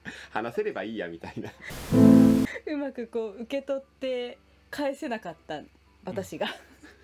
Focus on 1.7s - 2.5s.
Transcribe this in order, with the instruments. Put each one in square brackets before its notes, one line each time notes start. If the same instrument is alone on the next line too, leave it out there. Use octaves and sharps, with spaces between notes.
[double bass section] A2 E3 A3 C4